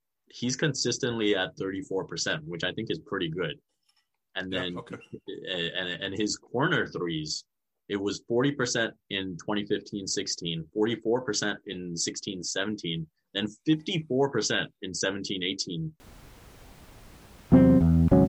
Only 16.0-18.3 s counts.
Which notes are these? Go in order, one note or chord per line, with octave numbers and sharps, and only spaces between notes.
E2 C3 F#3 C4
E2
G#1 C#2 F#3 C#4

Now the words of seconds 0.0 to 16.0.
he's consistently at 34%, which I think is pretty good. And then, yeah, okay. and, and his corner threes, it was 40% in 2015 16, 44% in 16 17, and 54% in 17 18,